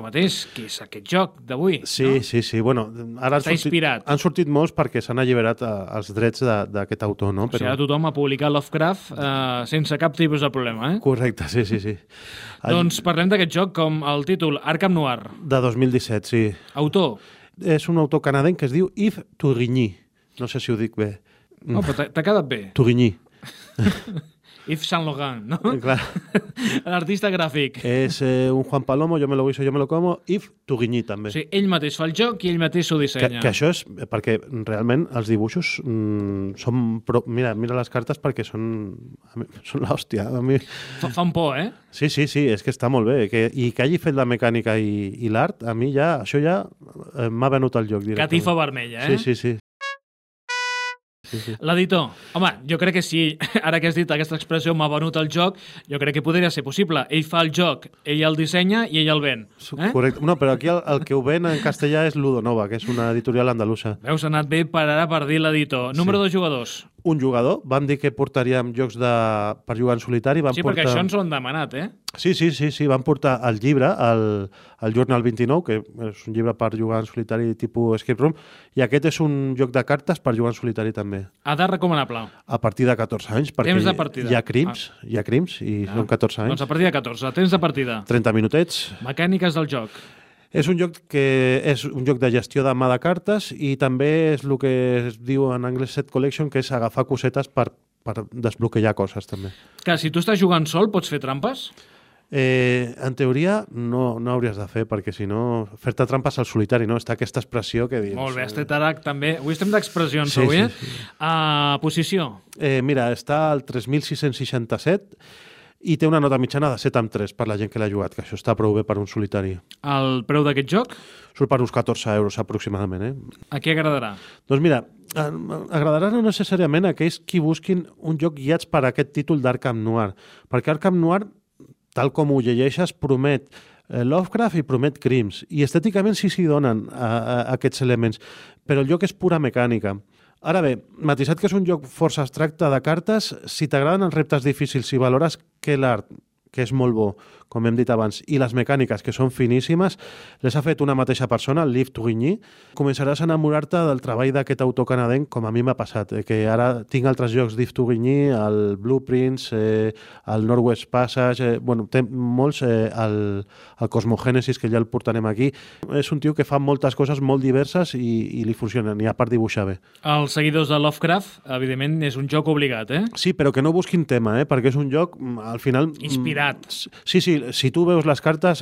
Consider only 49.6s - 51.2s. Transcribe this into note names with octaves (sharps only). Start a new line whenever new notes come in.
C#5
B4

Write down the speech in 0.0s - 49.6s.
mateix, que és aquest joc d'avui. Sí, no? sí, sí. Bueno, ara han sortit, inspirat. han sortit molts perquè s'han alliberat eh, els drets d'aquest autor, no? O sigui, ara tothom ha publicat Lovecraft eh, sense cap tipus de problema, eh? Correcte, sí, sí, sí. El- Doncs parlem d'aquest joc com el títol Arkham Noir. De 2017, sí. Autor. És un autor canadenc que es diu Yves Tourigny. No sé si ho dic bé. Oh, però t'ha- quedat bé. Tourigny. Yves Saint Laurent, no? Clar. L'artista gràfic. És eh, un Juan Palomo, yo me lo guiso, yo me lo como, Yves Tourigny també. Sigui, ell mateix fa el joc i ell mateix que, dissenya. que això és perquè realment els dibuixos mm, són... Pro, mira, mira les cartes perquè són, mi, són l'hòstia. A mi... Fa, fan por, eh? Sí, sí, sí, és que està molt bé. Que, I que hagi fet la mecànica i, i l'art, a mi ja, això ja eh, m'ha venut el joc directament. Catifa vermella, eh? Sí, sí, sí.